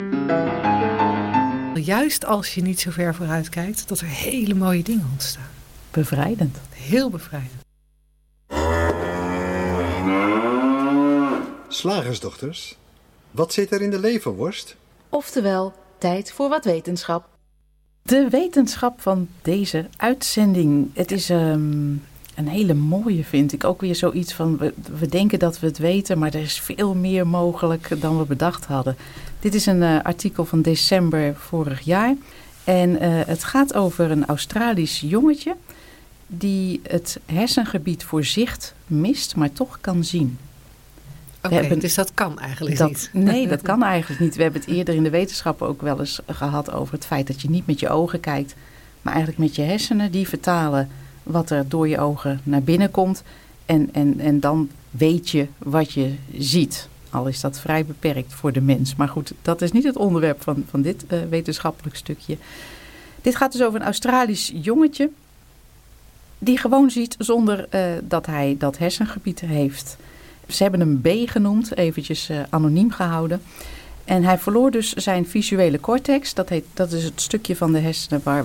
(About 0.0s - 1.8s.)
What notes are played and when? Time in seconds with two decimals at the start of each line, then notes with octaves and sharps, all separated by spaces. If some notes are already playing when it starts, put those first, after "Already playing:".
Already playing: G3
0.12 C#3
0.29 E3 E5
0.47 C#2
0.64 G#2 G#5
0.81 A3
0.99 G#2 A5
1.16 G#2
1.34 C3 A5
1.51 C3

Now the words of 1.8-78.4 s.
juist als je niet zo ver vooruit kijkt. Dat er hele mooie dingen ontstaan. Bevrijdend. Heel bevrijdend. Slagersdochters, wat zit er in de leverworst? Oftewel, tijd voor wat wetenschap. De wetenschap van deze uitzending. Het is um, een hele mooie, vind ik. Ook weer zoiets van, we, we, denken dat we het weten, maar er is veel meer mogelijk dan we bedacht hadden. Dit is een uh, artikel van december vorig jaar. En uh, het gaat over een Australisch jongetje die het hersengebied voor zicht mist, maar toch kan zien. Oké, dus dat kan eigenlijk dat, niet. Nee, dat kan eigenlijk niet. We hebben het eerder in de wetenschappen ook wel eens gehad over het feit dat je niet met je ogen kijkt, maar eigenlijk met je hersenen. Die vertalen wat er door je ogen naar binnen komt. En, en, en dan weet je wat je ziet. Al is dat vrij beperkt voor de mens. Maar goed, dat is niet het onderwerp van, van dit uh, wetenschappelijk stukje. Dit gaat dus over een Australisch jongetje. die gewoon ziet zonder uh, dat hij dat hersengebied heeft. Ze hebben hem B genoemd, eventjes uh, anoniem gehouden. En hij verloor dus zijn visuele cortex, dat, heet, dat is het stukje van de hersenen waar,